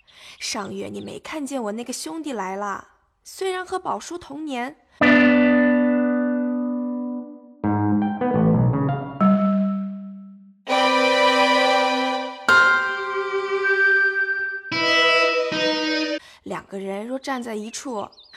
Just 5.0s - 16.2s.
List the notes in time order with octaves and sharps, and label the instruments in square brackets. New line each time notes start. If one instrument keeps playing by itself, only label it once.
[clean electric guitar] B3 D4
[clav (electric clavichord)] G#2
G5
B3
A1
B1
C#3
F5
[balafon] G3
[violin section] C4 B4 D5 G5 B5
[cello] G4 [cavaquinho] C5 [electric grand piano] F6
[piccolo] G6
[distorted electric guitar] E4 [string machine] B4 D#5
[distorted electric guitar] D#4
[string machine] D5